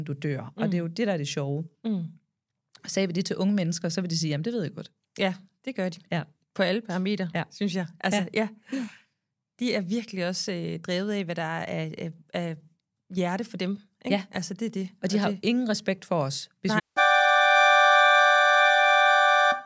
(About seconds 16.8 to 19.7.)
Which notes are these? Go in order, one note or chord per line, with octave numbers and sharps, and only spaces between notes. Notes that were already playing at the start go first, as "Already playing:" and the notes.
D5 F#5 G5 D6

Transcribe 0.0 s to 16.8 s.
du dør. Mm. Og det er jo det, der er det sjove. Mm. Og sagde vi det til unge mennesker, så vil de sige, jamen det ved jeg godt. Ja, det gør de. Ja. På alle parametre, ja. synes jeg. Altså, ja. ja. De er virkelig også øh, drevet af, hvad der er af, af, af hjerte for dem. Ikke? Ja. Altså, det er det. Og de og har det... ingen respekt for os, hvis Nej.